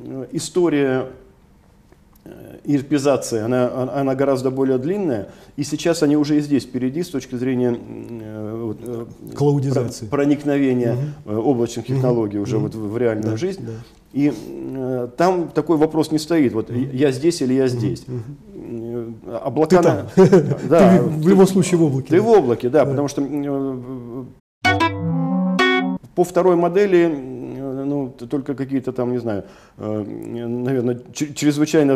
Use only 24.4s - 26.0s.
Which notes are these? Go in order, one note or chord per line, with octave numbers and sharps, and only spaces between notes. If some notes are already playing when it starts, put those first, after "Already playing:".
G2 F#4
G2 E4
E3
C4
F#3
C4
C4 F#4
F#3